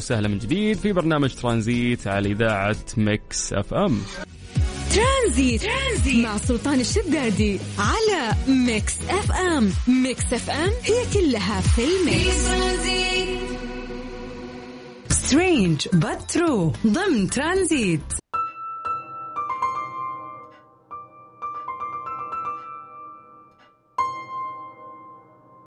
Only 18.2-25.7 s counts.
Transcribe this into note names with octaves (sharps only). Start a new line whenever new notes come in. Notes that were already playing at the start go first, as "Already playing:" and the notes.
E6
E6
D6
C6
C6
D6
D6
D6
D6
C6
D6
D6
E6
D6
E6
D6
C6